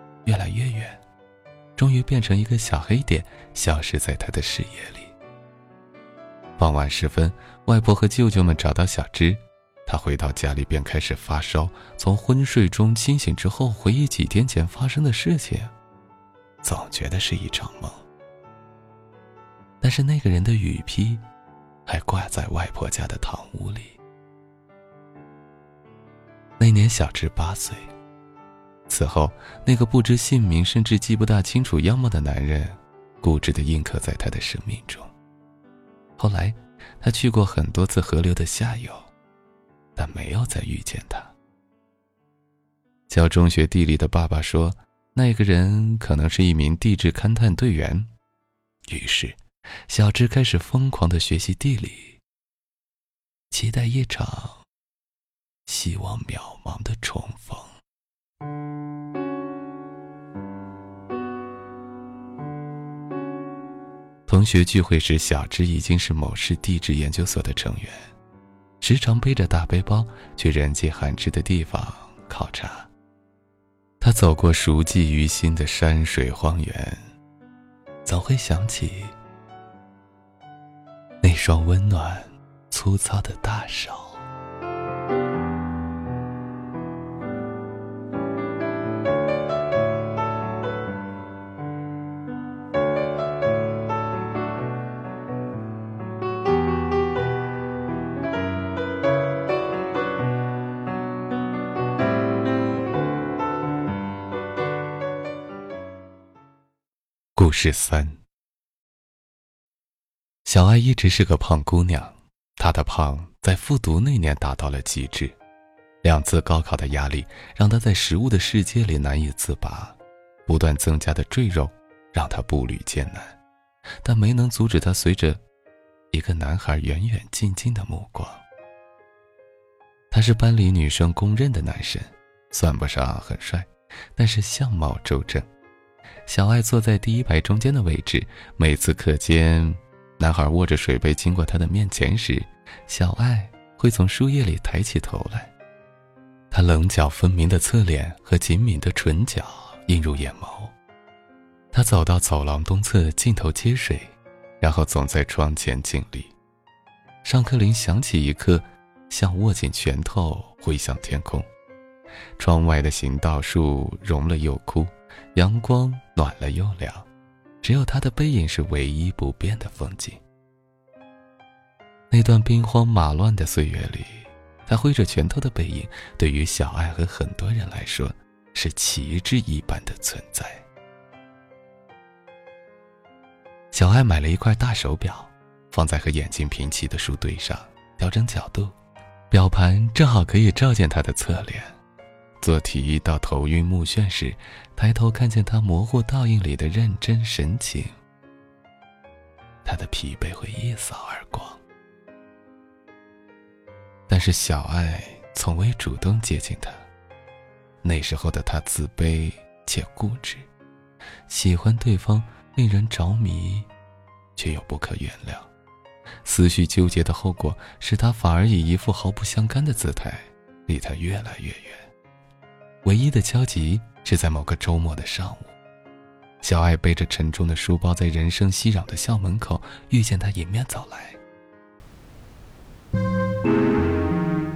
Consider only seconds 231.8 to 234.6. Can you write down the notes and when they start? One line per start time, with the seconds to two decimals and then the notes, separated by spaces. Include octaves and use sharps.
232.93 G#2 F#3 C5
233.44 C3 G#3 A3 B3 C4 E4 G#4 E7
233.78 F2 D#3
234.11 F3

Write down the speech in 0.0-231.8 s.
越来越远。终于变成一个小黑点，消失在他的视野里。傍晚时分，外婆和舅舅们找到小芝，她回到家里便开始发烧。从昏睡中清醒之后，回忆几天前发生的事情，总觉得是一场梦。但是那个人的雨披，还挂在外婆家的堂屋里。那年小芝八岁。此后，那个不知姓名甚至记不大清楚样貌的男人，固执地印刻在他的生命中。后来，他去过很多次河流的下游，但没有再遇见他。教中学地理的爸爸说，那个人可能是一名地质勘探队员。于是，小智开始疯狂的学习地理，期待一场希望渺茫的重逢。同学聚会时，小智已经是某市地质研究所的成员，时常背着大背包去人迹罕至的地方考察。他走过熟记于心的山水荒原，总会想起那双温暖、粗糙的大手。故事三：小爱一直是个胖姑娘，她的胖在复读那年达到了极致。两次高考的压力让她在食物的世界里难以自拔，不断增加的赘肉让她步履艰难，但没能阻止她随着一个男孩远远近近的目光。他是班里女生公认的男神，算不上很帅，但是相貌周正。小爱坐在第一排中间的位置，每次课间，男孩握着水杯经过他的面前时，小爱会从书页里抬起头来。他棱角分明的侧脸和紧抿的唇角映入眼眸。他走到走廊东侧尽头接水，然后总在窗前静立。上课铃响起一刻，像握紧拳头挥向天空。窗外的行道树融了又枯。阳光暖了又凉，只有他的背影是唯一不变的风景。那段兵荒马乱的岁月里，他挥着拳头的背影，对于小爱和很多人来说，是旗帜一般的存在。小爱买了一块大手表，放在和眼睛平齐的书堆上，调整角度，表盘正好可以照见他的侧脸。做题到头晕目眩时，抬头看见他模糊倒影里的认真神情，他的疲惫会一扫而光。但是小爱从未主动接近他。那时候的他自卑且固执，喜欢对方令人着迷，却又不可原谅。思绪纠结的后果是他反而以一副毫不相干的姿态离他越来越远。唯一的交集是在某个周末的上午，小爱背着沉重的书包在人声熙攘的校门口遇见他迎面走来。